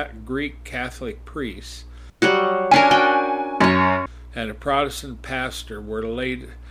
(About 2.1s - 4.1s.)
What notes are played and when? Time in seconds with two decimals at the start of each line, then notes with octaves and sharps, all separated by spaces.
2.22 F#3 G3 F#4
2.71 C#4 D4 A#4 G#5
2.91 F#4 G5
3.60 F#2 C#4 C#5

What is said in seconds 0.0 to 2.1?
Greek Catholic priests